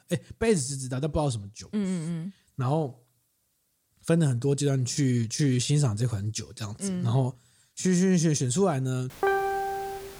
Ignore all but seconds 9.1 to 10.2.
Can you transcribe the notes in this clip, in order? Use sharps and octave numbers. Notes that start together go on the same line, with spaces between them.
G4 G5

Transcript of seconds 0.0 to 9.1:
哎，杯子是知道，但不知道什么酒。嗯嗯嗯。然后。分了很多阶段去去欣赏这款酒，这样子，嗯、然后选选选选出来呢。